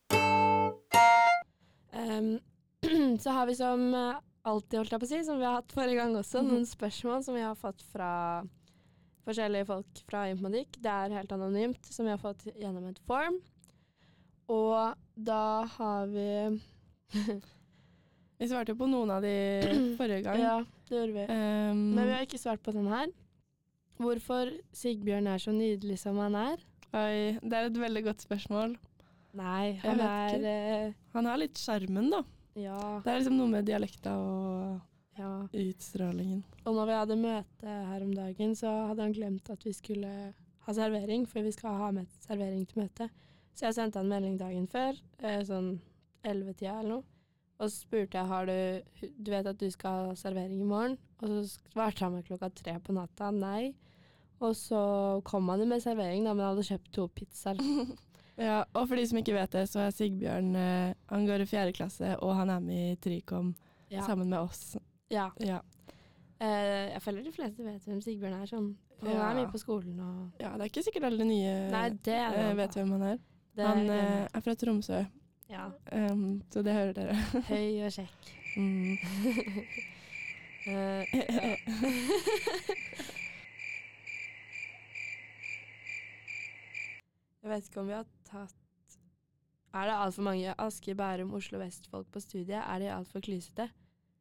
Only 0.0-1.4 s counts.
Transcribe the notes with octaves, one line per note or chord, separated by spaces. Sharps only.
G2 A4
F5 A#5